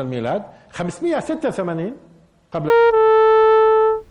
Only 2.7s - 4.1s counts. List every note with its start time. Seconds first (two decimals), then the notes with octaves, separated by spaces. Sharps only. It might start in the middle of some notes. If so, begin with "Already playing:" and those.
Already playing: A#4
2.93 A4